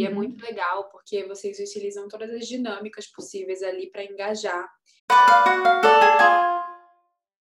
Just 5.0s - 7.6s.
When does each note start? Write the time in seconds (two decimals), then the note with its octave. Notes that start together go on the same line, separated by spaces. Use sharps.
5.10 B4 D5 F#5
5.28 F5
5.46 F#4 F#5
5.65 F5
5.83 A4 D5 F#5
6.01 G#4 G#5
6.19 F4 G#4 G#5